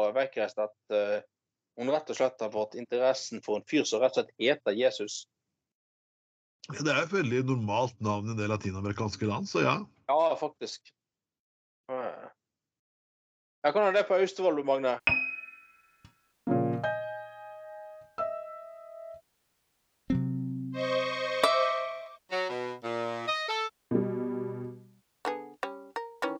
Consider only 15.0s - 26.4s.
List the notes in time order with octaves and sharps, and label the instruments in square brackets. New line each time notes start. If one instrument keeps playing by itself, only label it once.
[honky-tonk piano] D#7
[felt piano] A#2 C#3 F3 A#3
D#5 G#5 G6
D#5 E5 E6
[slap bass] C3 F#3 C4
[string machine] C5 D#5 C#6
[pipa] E5 [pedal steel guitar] D6
[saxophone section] F#3
B2
A#2
D#5
A4
[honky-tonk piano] B2 G3
[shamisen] D3 B3 G#4
G3 C#4
A#4
D#3 E3 C#4